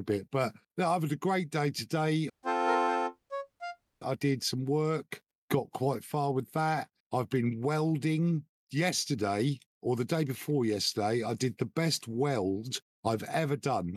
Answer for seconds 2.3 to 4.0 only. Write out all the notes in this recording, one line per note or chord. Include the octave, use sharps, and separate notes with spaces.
C4 F4 A4 C5
A#4
C5
C#5
F5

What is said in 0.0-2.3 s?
bit. But yeah, I've had a great day today.